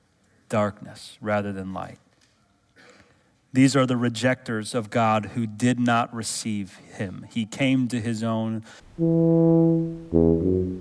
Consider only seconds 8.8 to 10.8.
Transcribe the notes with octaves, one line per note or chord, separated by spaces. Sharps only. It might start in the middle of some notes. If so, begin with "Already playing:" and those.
E3
E2
F#2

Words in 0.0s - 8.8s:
Darkness rather than light. These are the rejectors of God who did not receive him. He came to his own,